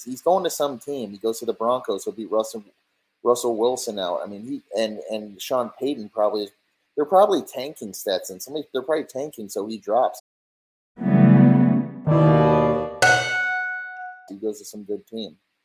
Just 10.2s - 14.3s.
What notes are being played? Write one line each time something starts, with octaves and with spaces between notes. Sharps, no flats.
C#3 E3 F#3 G3 A3 B3
D#2 B2 D#3 E4 D5
F#5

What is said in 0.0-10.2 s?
He's going to some team. He goes to the Broncos. He'll beat Russell Russell Wilson out. I mean, he and and Sean Payton probably is. They're probably tanking Stetson. Somebody they're probably tanking, so he drops.